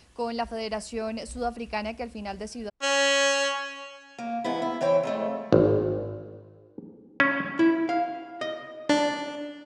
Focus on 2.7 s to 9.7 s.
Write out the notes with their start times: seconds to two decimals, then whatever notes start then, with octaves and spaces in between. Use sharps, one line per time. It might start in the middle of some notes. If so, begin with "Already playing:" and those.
2.83 C#4
4.18 A#3
4.44 G#2 E3 B3 E4
4.62 E4
4.81 E3 C5 C#5 G5
5.03 F2 G#3 A3
5.52 G#1
7.20 C#4
7.59 E4
7.89 F5
8.41 D#5
8.89 D4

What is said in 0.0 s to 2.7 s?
con la Federación Sudafricana que al final decidió